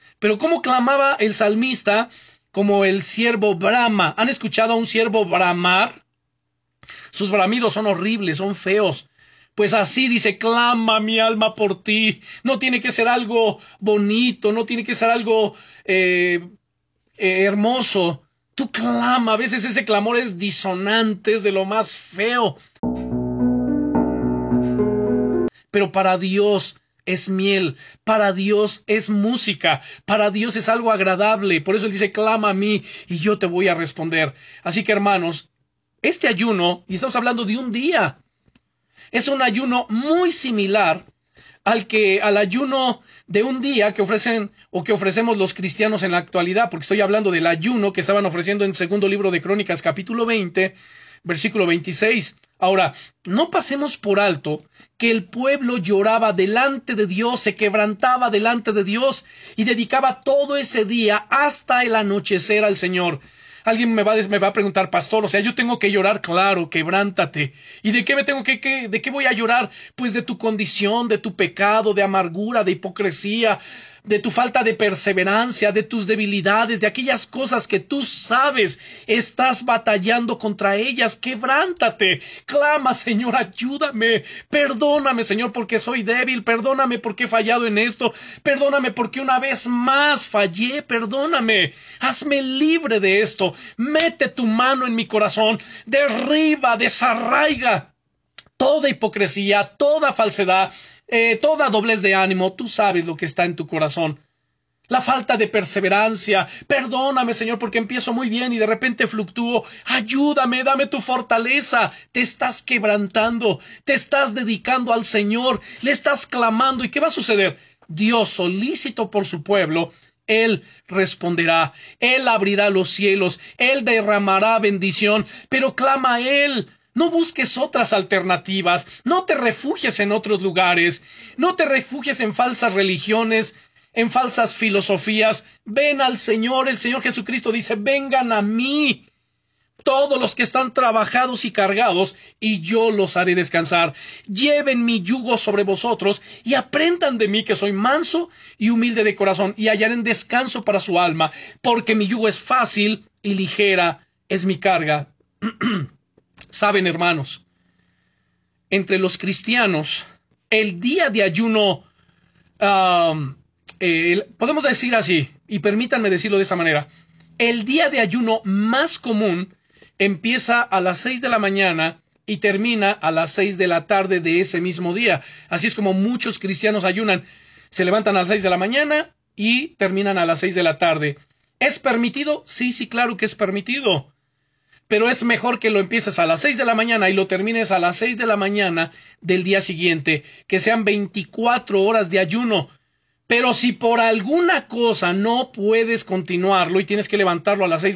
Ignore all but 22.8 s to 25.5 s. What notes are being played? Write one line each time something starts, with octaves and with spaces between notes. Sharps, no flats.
B1
B2
B3
D4
B1
B2
B2
G#3
B3
F4